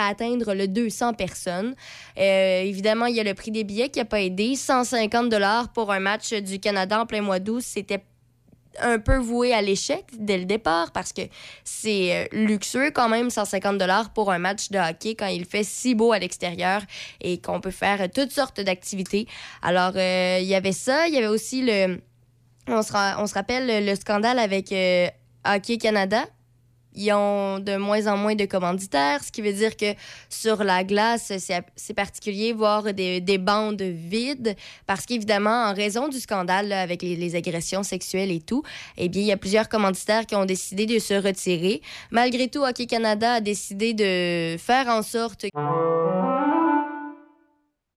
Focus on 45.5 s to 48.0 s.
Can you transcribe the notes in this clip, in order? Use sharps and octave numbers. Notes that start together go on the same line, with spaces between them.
D3
E3
F#3
C4
D4
E4
D4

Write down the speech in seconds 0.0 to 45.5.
à atteindre le 200 personnes. Euh, évidemment, il y a le prix des billets qui n'a pas aidé. 150 dollars pour un match du Canada en plein mois d'août, c'était un peu voué à l'échec dès le départ parce que c'est euh, luxueux quand même 150 dollars pour un match de hockey quand il fait si beau à l'extérieur et qu'on peut faire toutes sortes d'activités. Alors euh, il y avait ça, il y avait aussi le on se, on se rappelle le, le scandale avec Hockey Canada ils ont de moins en moins de commanditaires, ce qui veut dire que sur la glace, c'est particulier voir des, des bandes vides parce qu'évidemment, en raison du scandale avec les, les agressions sexuelles et tout, eh bien, il y a plusieurs commanditaires qui ont décidé de se retirer. Malgré tout, Hockey Canada a décidé de faire en sorte